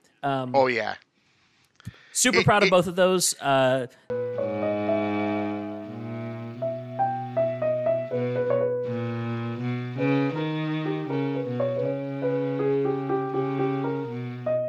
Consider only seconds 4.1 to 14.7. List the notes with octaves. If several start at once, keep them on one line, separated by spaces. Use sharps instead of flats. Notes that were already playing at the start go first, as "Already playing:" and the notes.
Already playing: A#2 B4
G#2 C#5
D#5
E5
A#2
B2 E5
G5
E5
D#5
E5
B2 B4
B4
C#5
B4
A#2
B2
C#3 B4
D#3 A#4
G4
C#3 A#4
B4
B2
C#5
B4
C#3 C#5
B4
G#4
G4
G4
C#3 G4
G4
A#4
B2
D#5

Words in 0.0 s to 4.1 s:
Um, oh yeah super It- proud of it- both of those. Uh,